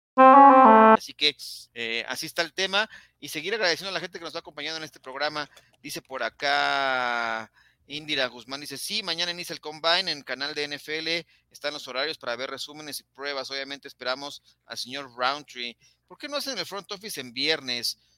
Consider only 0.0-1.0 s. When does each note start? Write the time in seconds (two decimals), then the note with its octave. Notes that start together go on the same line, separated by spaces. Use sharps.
0.18 C4
0.34 C#4
0.50 C4
0.65 A3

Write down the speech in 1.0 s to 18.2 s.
Así que eh, así está el tema. Y seguir agradeciendo a la gente que nos está acompañando en este programa. Dice por acá Indira Guzmán, dice, sí, mañana inicia el Combine en el canal de NFL. Están los horarios para ver resúmenes y pruebas. Obviamente esperamos al señor Roundtree. ¿Por qué no hacen el front office en viernes?